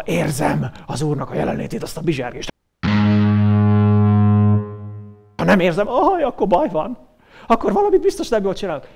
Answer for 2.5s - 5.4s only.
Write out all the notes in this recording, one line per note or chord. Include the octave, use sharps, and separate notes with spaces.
E2 G#2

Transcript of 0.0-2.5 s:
érzem az Úrnak a jelenlétét, azt a bizsergést.